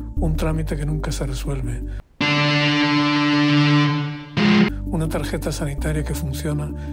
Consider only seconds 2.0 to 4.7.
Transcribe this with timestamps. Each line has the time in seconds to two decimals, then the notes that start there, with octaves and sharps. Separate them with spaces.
2.21 D3 D4
4.37 F3 G#3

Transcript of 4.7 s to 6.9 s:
una tarjeta sanitaria que funciona